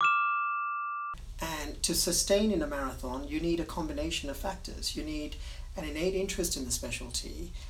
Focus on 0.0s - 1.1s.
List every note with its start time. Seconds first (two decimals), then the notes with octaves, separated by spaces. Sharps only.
0.01 D6 F6 E7